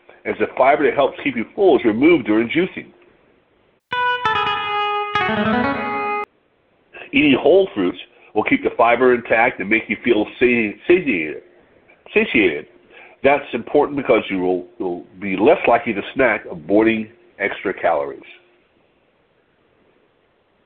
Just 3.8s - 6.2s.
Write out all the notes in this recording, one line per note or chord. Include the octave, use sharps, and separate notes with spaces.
B4
A4
G#4
G#4
G#4
G#4
F#4
A3
G#3
A3
B3
C#4
G#4